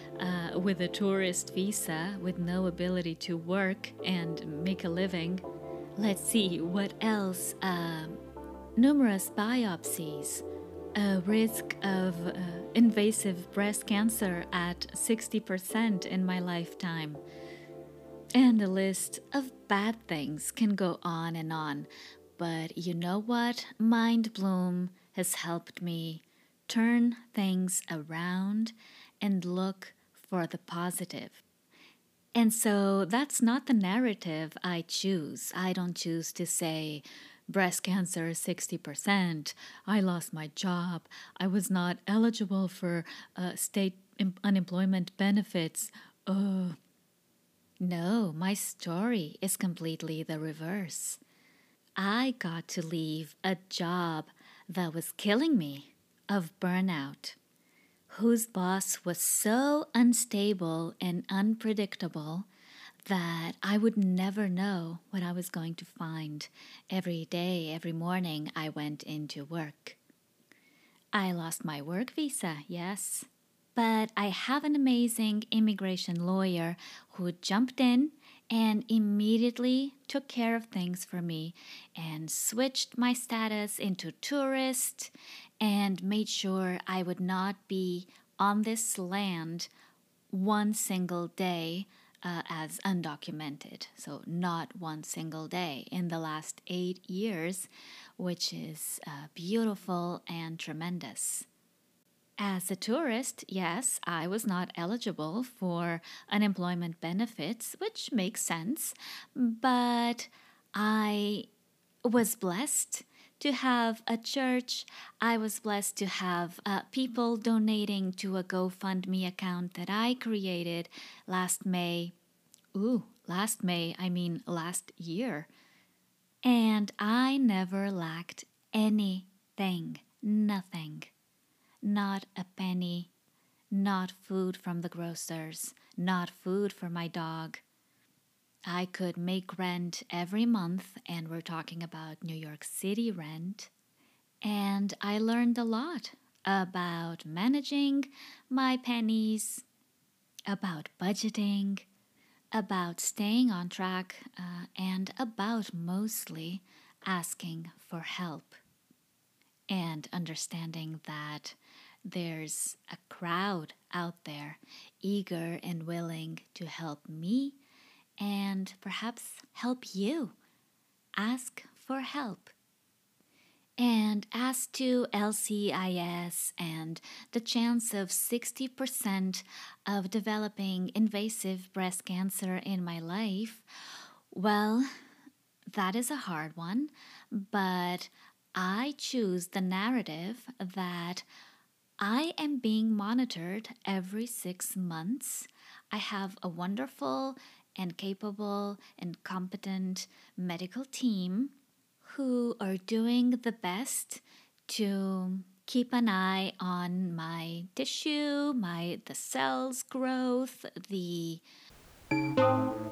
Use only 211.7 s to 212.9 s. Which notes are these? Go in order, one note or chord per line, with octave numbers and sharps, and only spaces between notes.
C#3 D#4 D7
A2 C4 C5 A5 D#6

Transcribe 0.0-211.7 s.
uh, with a tourist visa with no ability to work and make a living. Let's see what else. Uh, numerous biopsies, a risk of uh, invasive breast cancer at 60% in my lifetime. And the list of bad things can go on and on, but you know what? Mind Bloom has helped me turn things around and look for the positive. And so that's not the narrative I choose. I don't choose to say, breast cancer 60%, I lost my job, I was not eligible for uh, state unemployment benefits. Oh, no, my story is completely the reverse. I got to leave a job that was killing me of burnout, whose boss was so unstable and unpredictable that I would never know what I was going to find every day, every morning I went into work. I lost my work visa, yes, but I have an amazing immigration lawyer who jumped in and immediately took care of things for me and switched my status into tourist and made sure I would not be on this land one single day uh, as undocumented. So, not one single day in the last eight years, which is uh, beautiful and tremendous. As a tourist, yes, I was not eligible for unemployment benefits, which makes sense, but I was blessed to have a church. I was blessed to have uh, people donating to a GoFundMe account that I created last May. Ooh, last May, I mean last year. And I never lacked anything, nothing. Not a penny, not food from the grocers, not food for my dog. I could make rent every month, and we're talking about New York City rent. And I learned a lot about managing my pennies, about budgeting, about staying on track, uh, and about mostly asking for help and understanding that there's a crowd out there eager and willing to help me and perhaps help you. Ask for help. And as to LCIS and the chance of 60% of developing invasive breast cancer in my life, well, that is a hard one, but I choose the narrative that I am being monitored every six months. I have a wonderful and capable and competent medical team who are doing the best to keep an eye on my tissue, my the cells growth, the